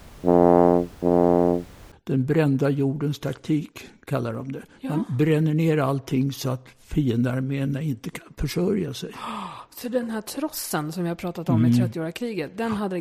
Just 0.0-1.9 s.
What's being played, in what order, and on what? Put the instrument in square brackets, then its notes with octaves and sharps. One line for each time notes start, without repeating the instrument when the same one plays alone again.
[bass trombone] F2
F2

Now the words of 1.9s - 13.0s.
Den brända jordens taktik kallar de det. Man bränner ner allting så att fiendearméerna inte kan försörja sig. Så den här trossen som vi har pratat om i 30-åriga kriget, den hade det